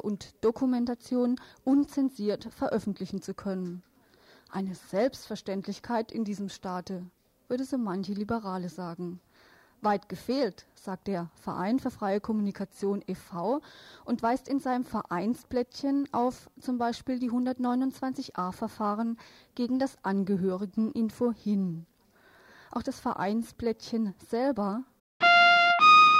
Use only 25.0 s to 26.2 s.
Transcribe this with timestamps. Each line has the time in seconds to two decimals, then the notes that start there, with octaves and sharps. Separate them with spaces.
25.22 F5
25.80 D#6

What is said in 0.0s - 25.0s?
und Dokumentation unzensiert veröffentlichen zu können. Eine Selbstverständlichkeit in diesem Staate, würde so manche Liberale sagen. Weit gefehlt, sagt der Verein für freie Kommunikation e.V. und weist in seinem Vereinsblättchen auf zum Beispiel die 129a-Verfahren gegen das Angehörigeninfo hin. Auch das Vereinsblättchen selber,